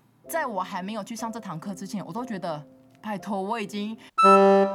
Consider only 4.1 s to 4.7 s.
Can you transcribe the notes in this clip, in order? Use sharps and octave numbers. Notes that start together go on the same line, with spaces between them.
E6
G3